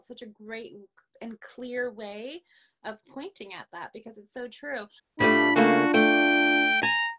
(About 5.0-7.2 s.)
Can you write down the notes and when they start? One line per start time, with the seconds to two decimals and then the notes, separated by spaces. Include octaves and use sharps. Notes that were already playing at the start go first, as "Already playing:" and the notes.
5.20 A2 G3 A3 D4 F4 B5
5.56 C#3 A3 A#3 F#4
5.94 A3 G5
6.83 G#5 A#5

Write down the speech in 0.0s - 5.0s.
It's such a great and clear way of pointing at that because it's so true.